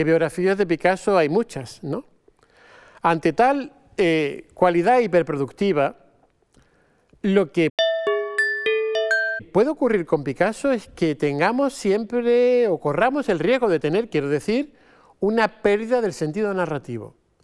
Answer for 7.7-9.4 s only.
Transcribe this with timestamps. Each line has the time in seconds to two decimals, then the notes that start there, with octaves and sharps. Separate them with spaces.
7.79 E5
8.07 G#4
8.38 A6
8.66 A4
8.95 E5
9.11 G6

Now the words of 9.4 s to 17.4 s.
puede ocurrir con Picasso es que tengamos siempre o corramos el riesgo de tener, quiero decir, una pérdida del sentido narrativo.